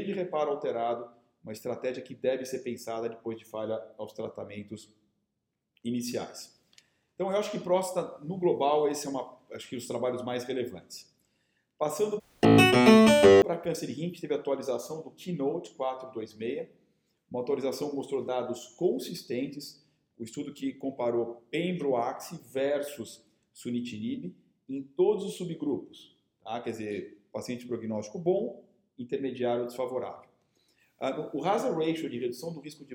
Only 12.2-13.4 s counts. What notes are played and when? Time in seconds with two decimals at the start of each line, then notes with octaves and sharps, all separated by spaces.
12.43 A1
12.58 F#4
12.73 B2
12.86 A3
13.07 D4
13.23 G2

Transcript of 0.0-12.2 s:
de reparo alterado, uma estratégia que deve ser pensada depois de falha aos tratamentos iniciais. Então, eu acho que próstata, no global, esse é uma, acho que os trabalhos mais relevantes. Passando